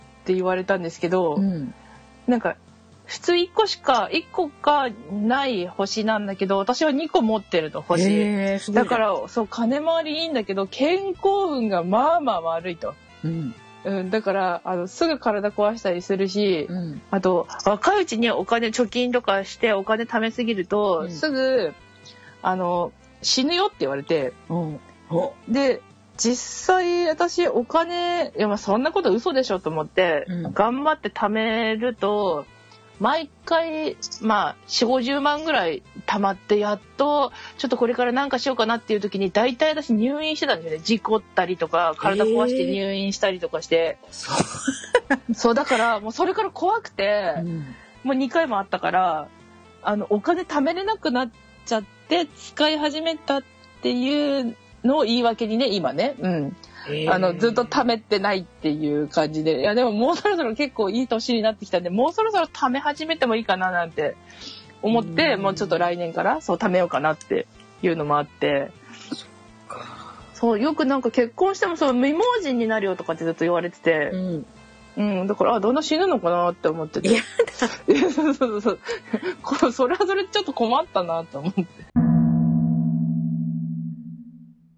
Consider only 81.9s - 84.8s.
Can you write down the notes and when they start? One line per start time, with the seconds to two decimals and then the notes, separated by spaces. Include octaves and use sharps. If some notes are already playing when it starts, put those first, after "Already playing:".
81.96 E3 A#3 B3